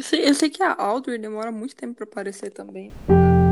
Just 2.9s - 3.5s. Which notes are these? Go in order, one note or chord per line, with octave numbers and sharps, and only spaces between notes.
F1 G4